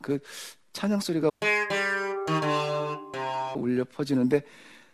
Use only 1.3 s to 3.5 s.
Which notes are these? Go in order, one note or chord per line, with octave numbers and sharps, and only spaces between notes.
G#3
G3
D#3
D3
C3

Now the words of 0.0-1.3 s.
그 찬양 소리가